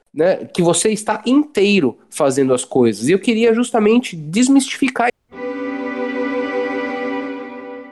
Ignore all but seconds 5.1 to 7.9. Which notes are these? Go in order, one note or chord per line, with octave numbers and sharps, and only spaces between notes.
B3 C#4 D4 G4 B4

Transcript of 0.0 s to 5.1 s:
né, que você está inteiro fazendo as coisas. E eu queria justamente desmistificar